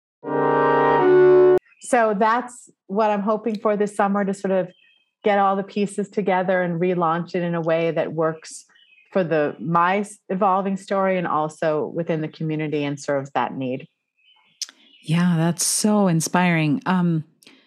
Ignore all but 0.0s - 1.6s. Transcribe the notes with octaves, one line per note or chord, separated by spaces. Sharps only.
D3 G#3 C4 G4 A#4
D3 D4 F#4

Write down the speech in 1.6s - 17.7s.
so that's what i'm hoping for this summer to sort of get all the pieces together and relaunch it in a way that works for the my evolving story and also within the community and serves that need. Yeah, that's so inspiring. Um,